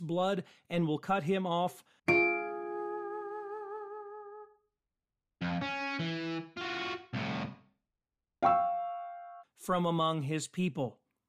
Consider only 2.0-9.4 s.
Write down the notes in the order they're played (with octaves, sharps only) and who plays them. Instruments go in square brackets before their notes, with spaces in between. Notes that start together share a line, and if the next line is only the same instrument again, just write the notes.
[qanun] F4 [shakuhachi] G#4 [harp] D7
[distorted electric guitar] F2
C#4
E3
F4 F#4
C2 A2
[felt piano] F5 G5 C#6 E6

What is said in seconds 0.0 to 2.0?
blood and will cut him off